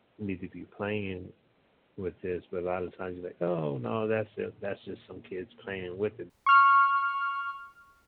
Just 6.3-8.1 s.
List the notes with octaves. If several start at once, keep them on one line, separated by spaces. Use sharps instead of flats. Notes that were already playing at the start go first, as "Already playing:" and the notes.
C#6 F6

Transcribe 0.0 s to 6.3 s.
need to be playing with this. But a lot of times you're like, oh no, that's it. That's just some kids playing with it.